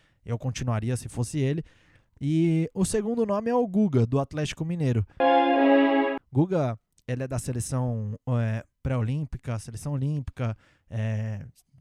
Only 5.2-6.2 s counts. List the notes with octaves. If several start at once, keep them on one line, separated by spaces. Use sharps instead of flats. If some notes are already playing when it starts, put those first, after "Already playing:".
Already playing: C#4 F4 C5 F5 G#5
C#4 E4 G#4 C#5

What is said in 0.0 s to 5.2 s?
eu continuaria se fosse ele. E o segundo nome é o Guga, do Atlético Mineiro.